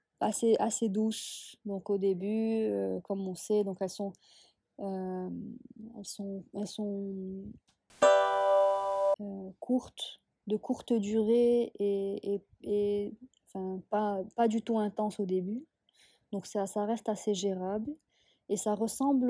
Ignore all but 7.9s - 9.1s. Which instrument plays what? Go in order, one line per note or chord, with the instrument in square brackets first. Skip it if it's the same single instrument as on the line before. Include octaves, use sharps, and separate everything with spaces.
[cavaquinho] G4 B4 E5 [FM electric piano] D5